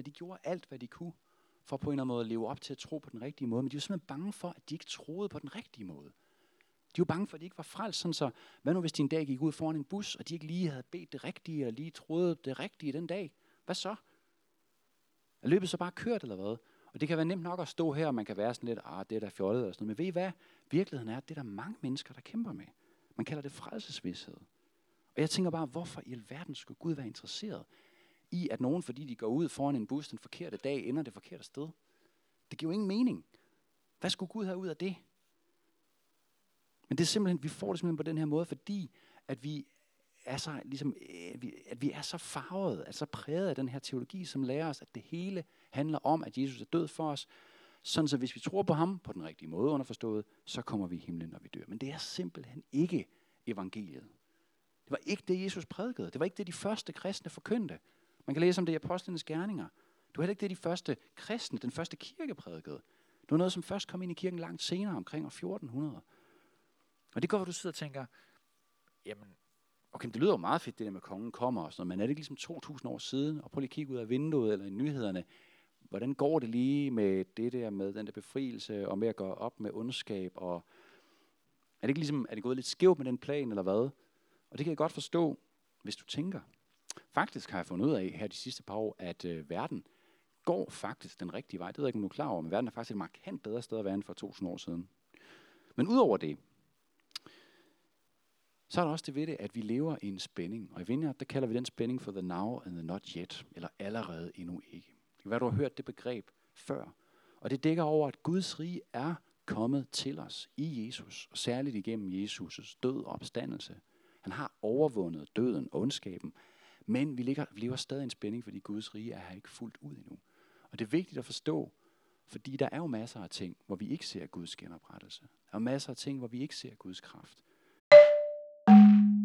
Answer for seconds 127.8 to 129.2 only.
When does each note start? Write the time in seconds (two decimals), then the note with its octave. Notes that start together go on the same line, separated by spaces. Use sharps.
127.92 D5
128.68 G#3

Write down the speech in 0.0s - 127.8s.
De gjorde alt, hvad de kunne for på en eller anden måde at leve op til at tro på den rigtige måde. Men de var simpelthen bange for, at de ikke troede på den rigtige måde. De var bange for, at de ikke var frelst. Sådan så, hvad nu hvis de en dag gik ud foran en bus, og de ikke lige havde bedt det rigtige, eller lige troede det rigtige den dag? Hvad så? Er løbet så bare kørt, eller hvad? Og det kan være nemt nok at stå her, og man kan være sådan lidt, ah, det er da fjollet eller sådan noget. Men ved I hvad? Virkeligheden er, at det er der mange mennesker, der kæmper med. Man kalder det frelsesvidshed. Og jeg tænker bare, hvorfor i alverden skulle Gud være interesseret i, at nogen, fordi de går ud foran en bus den forkerte dag, ender det forkerte sted? Det giver jo ingen mening. Hvad skulle Gud have ud af det? Men det er simpelthen, vi får det simpelthen på den her måde, fordi at vi er så, ligesom, øh, vi at vi er så farvet, altså præget af den her teologi, som lærer os, at det hele handler om, at Jesus er død for os, sådan så hvis vi tror på ham på den rigtige måde underforstået, så kommer vi i himlen, når vi dør. Men det er simpelthen ikke evangeliet. Det var ikke det, Jesus prædikede. Det var ikke det, de første kristne forkyndte. Man kan læse om det i apostlenes gerninger. Det var heller ikke det, de første kristne, den første kirke prædikede. Det var noget, som først kom ind i kirken langt senere, omkring år 1400. Og det går, hvor du sidder og tænker, jamen, okay, det lyder jo meget fedt, det der med, at kongen kommer og sådan noget, men er det ikke ligesom 2000 år siden? Og prøv lige at kigge ud af vinduet eller i nyhederne. Hvordan går det lige med det der med den der befrielse og med at gå op med ondskab? Og er det ikke ligesom, er det gået lidt skævt med den plan eller hvad? Og det kan jeg godt forstå, hvis du tænker. Faktisk har jeg fundet ud af her de sidste par år, at øh, verden går faktisk den rigtige vej. Det ved jeg ikke, om du er klar over, men verden er faktisk et markant bedre sted at være end for 2000 år siden. Men udover det, så er der også det ved det, at vi lever i en spænding. Og i Vineyard, der kalder vi den spænding for the now and the not yet, eller allerede endnu ikke. Det kan være, du har hørt det begreb før. Og det dækker over, at Guds rige er kommet til os i Jesus, og særligt igennem Jesus' død og opstandelse. Han har overvundet døden og ondskaben, men vi ligger, vi lever stadig i en spænding, fordi Guds rige er her ikke fuldt ud endnu. Og det er vigtigt at forstå, fordi der er jo masser af ting, hvor vi ikke ser Guds genoprettelse. Der er masser af ting, hvor vi ikke ser Guds kraft.